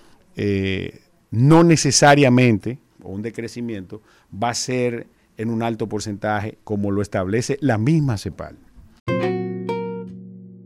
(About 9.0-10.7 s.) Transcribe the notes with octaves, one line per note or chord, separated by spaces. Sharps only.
A#2 F#3 C4 C5
F#4
A#4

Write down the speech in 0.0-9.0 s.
eh, no necesariamente, o un decrecimiento, va a ser en un alto porcentaje como lo establece la misma CEPAL.